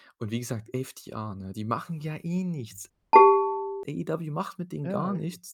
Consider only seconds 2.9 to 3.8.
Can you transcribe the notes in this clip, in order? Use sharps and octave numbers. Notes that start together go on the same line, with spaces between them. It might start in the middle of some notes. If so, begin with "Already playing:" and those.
G4 A5